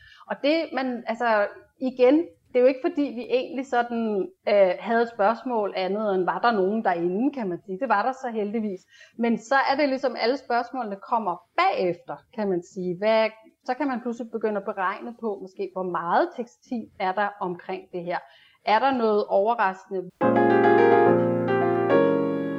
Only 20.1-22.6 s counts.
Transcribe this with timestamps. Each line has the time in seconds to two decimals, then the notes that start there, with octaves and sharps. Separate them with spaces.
20.21 A#2 G#3 C#4 G#4 C5
20.36 F4 G#4
20.50 G4
20.64 F4 G#4
20.78 G4 A#4
20.91 F4 G#4
21.06 A#2 F3 C4
21.48 G4
21.61 F4
21.75 G4
21.90 E3 G#3 C#4 A#4 C#5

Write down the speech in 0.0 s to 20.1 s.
Og det, man, altså igen, det er jo ikke fordi, vi egentlig sådan øh, havde et spørgsmål andet end, var der nogen derinde, kan man sige. Det var der så heldigvis. Men så er det ligesom, alle spørgsmålene kommer bagefter, kan man sige. Hvad så kan man pludselig begynde at beregne på, måske hvor meget tekstil er der omkring det her. Er der noget overraskende?